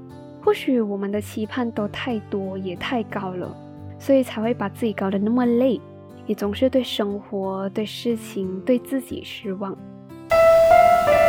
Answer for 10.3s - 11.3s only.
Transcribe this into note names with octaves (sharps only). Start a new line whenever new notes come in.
E5
F5
D5
E5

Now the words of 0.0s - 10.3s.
或许我们的期盼都太多，也太高了，所以才会把自己搞得那么累，也总是对生活、对事情、对自己失望。